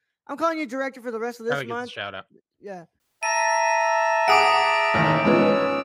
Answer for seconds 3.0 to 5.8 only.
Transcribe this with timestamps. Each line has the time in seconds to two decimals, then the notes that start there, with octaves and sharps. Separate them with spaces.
3.23 E5 A5 A#5 D#7
4.28 G#4 F#5 D6 D#6 D7
4.94 A1 D#2
5.25 G#2 F3 B3 C#4 E6